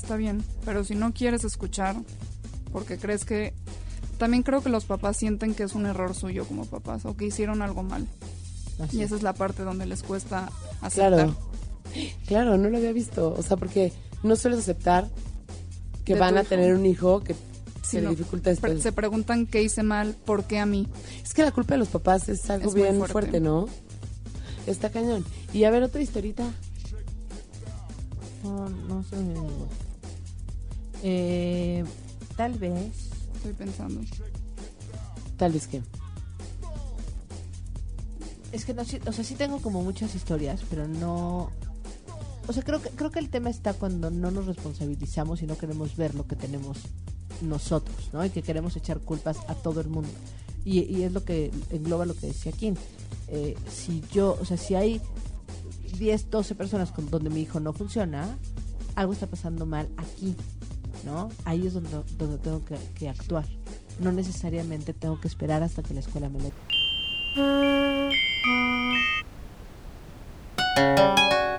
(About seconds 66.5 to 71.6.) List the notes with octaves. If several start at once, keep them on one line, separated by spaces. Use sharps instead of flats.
F7 G7
C#4
D7
C7 C#7 G7
B3 D#6 C#7 D7
A#6 E7 G7
F#5
C#3
G3
G#5
F#4